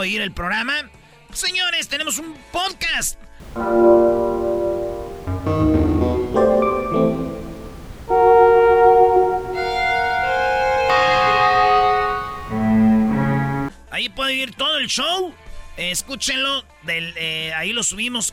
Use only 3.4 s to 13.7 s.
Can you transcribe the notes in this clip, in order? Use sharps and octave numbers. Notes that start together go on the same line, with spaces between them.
A#2 G3
F#2
G#2 D#3
D2
G1 E2
B2
A3 B3 G4 C5 D5
D6
E3 A3 C4
F#4 A#4
A#4 F5 F#5
C5 G#5
F#5 C6 C#6 D#6 A#6
G#4
A2
C#3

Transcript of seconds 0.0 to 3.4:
oír el programa. Señores, tenemos un podcast.